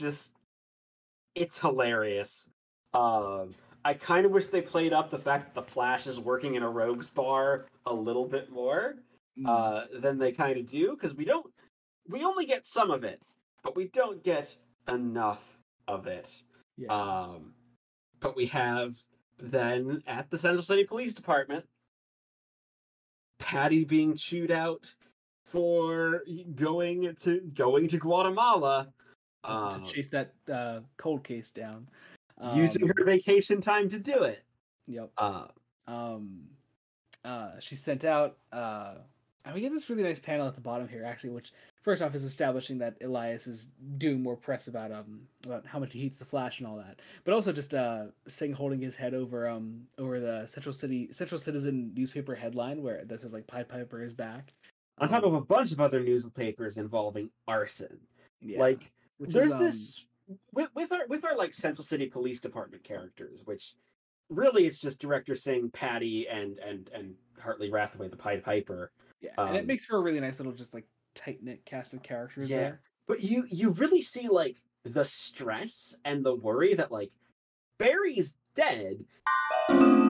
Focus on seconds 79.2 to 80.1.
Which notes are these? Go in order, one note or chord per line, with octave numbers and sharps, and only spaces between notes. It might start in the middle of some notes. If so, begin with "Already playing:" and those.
A5 C6 D6 F#6 G6 A#6
D#5 E5 F#5
G#3 C4 C#4 F4
A3 C#4 D4 D#6 E7